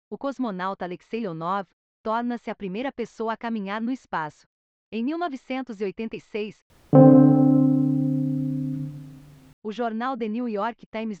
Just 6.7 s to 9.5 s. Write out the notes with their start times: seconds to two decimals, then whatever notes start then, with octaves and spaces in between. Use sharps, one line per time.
6.93 D3 C4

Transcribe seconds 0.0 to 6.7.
o cosmonauta Alexei Leonov torna-se a primeira pessoa a caminhar no espaço. Em 1986,